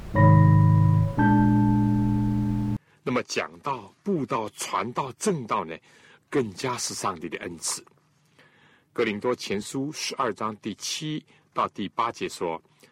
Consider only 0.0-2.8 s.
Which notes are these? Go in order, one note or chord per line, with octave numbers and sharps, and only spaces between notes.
G#2 C3 D#3 C#5 B5 A#6
A#2 G#3 D4 A5 G6